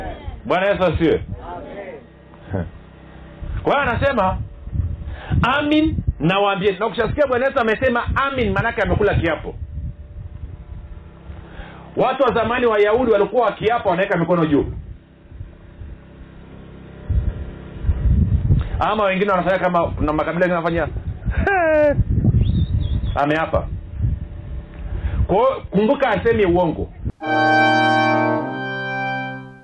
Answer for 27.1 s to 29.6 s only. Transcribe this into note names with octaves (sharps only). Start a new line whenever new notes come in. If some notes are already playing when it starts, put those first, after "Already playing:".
A#2 A3 D#4 G5
C3 G3 C4 G5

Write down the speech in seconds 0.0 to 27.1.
bwana yesu asiwe kwa hiyo anasema amin nawaambie. Na ukishasikia bwana yesu amesema amin maanake amekula kiapo. Watu wa zamani wayahudi walikuwa wakiapa wanaweka mikono juu. Ama wengine wanafanya kama na makabila mengine wanafanya ameapa kwa hiyo kumbuka asemi uongo.